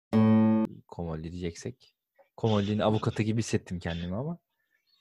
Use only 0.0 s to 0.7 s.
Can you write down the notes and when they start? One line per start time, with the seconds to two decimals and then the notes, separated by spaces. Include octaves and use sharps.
0.13 A2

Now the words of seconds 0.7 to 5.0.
Komolli diyeceksek. Komolli'nin avukatı gibi hissettim kendimi ama.